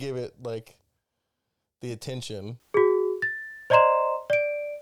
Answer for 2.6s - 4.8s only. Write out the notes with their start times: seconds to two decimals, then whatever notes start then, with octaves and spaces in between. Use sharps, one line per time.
2.74 F#4 G#4
3.22 A6
3.70 C5 D5 D#5 A#5 C6 E7
4.30 D5 D7